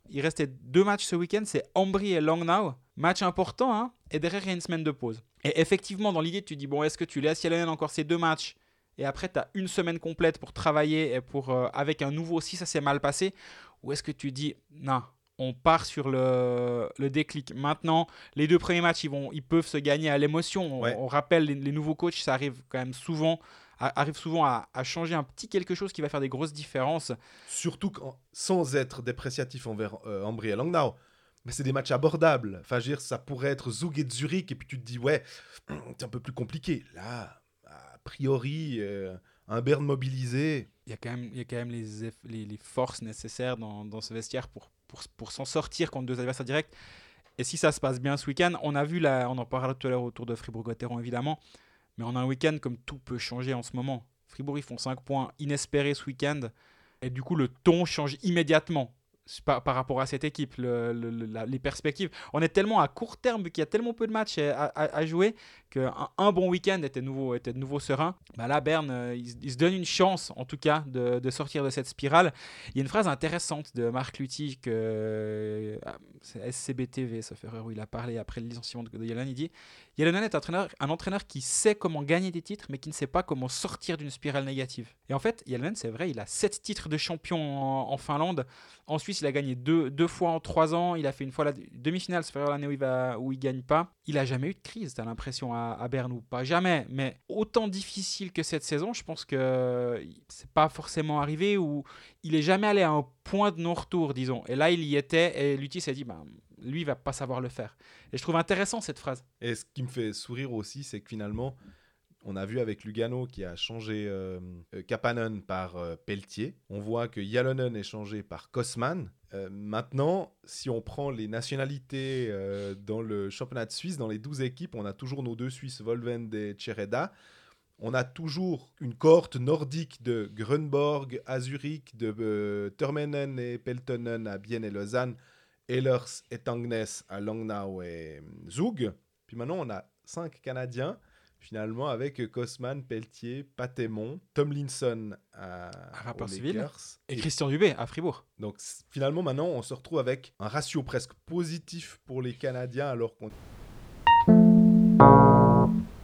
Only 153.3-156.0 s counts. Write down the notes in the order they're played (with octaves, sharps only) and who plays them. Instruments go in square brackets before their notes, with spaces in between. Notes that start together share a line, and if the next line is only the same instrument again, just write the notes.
[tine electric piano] A#5
F3 A3
[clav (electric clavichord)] A#1 C#3